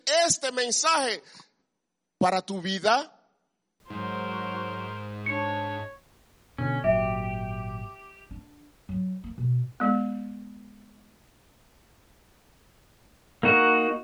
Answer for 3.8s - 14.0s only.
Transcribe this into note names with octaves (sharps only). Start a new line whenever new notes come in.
G#2 F#3 A#4 C5
D4 C#5 C#7
B2 D3 C#4
G#1 A#2 F#3 G4 E5
D4
F#3
A#3
B2
G#3 B3
A#3 D#4 F#4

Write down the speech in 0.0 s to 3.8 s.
este mensaje para tu vida?